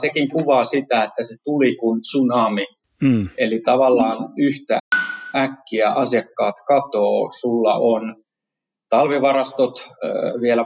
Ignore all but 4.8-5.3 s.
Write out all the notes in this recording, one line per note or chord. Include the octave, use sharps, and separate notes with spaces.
F#6